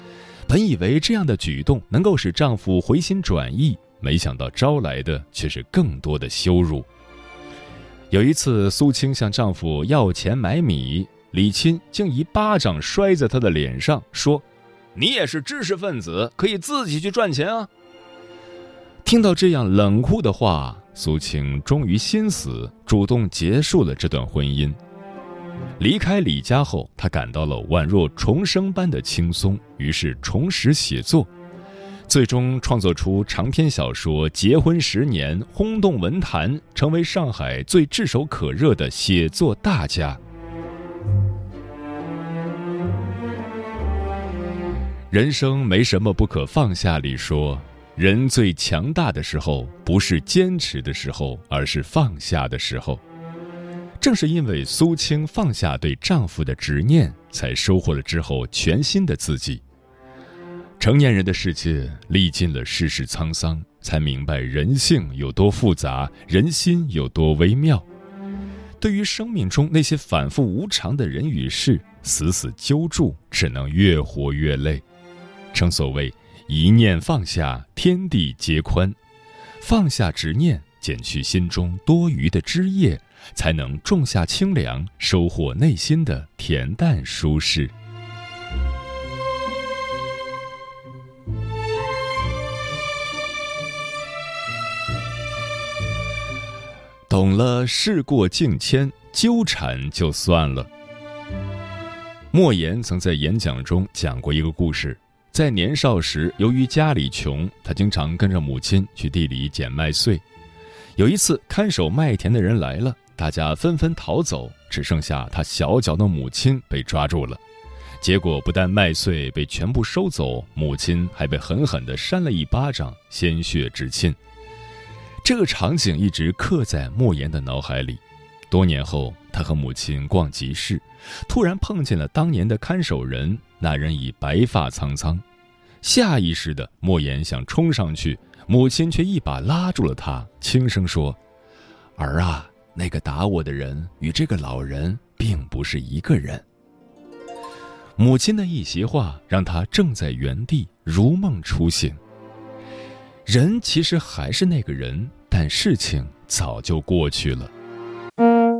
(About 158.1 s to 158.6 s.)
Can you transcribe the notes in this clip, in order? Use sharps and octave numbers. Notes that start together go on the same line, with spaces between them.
A#3